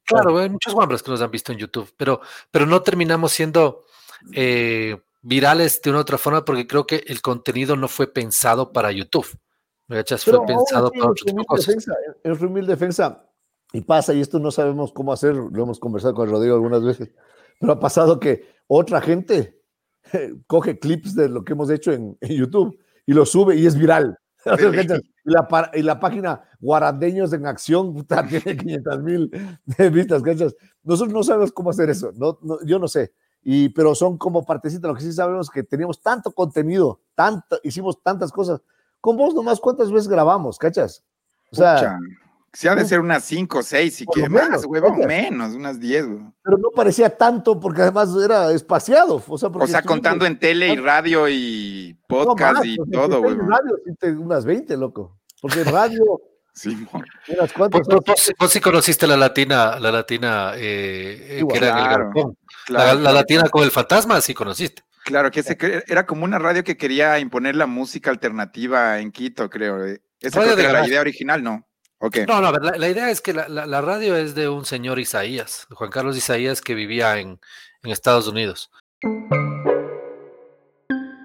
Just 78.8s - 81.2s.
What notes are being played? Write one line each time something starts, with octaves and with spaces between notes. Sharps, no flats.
A3 C4 C7
D3 C5 D5 D#6 C7 C#7
D4 F#4 G#4 A#4 B4 C#5
C4 G6